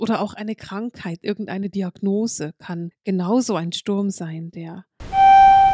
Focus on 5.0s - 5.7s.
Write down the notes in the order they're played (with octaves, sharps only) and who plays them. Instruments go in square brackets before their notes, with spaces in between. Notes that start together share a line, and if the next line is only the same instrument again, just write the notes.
[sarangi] G5